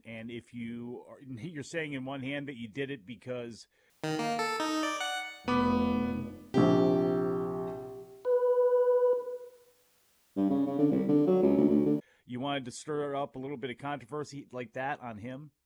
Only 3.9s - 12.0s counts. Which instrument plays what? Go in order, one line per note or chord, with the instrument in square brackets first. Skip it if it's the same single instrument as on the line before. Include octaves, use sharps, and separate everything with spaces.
[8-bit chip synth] D#3
A#3
A4
D#4
D5
F#5
[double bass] F1 [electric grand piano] B3 B5 D6
[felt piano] A#1 C3 [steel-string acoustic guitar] G4
[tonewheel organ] B4
[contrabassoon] G2
C#3
C#3
D3
C2
D3
F#3
C#2
D2
D2
D3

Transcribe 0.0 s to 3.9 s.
And if you are, you're saying in one hand that you did it because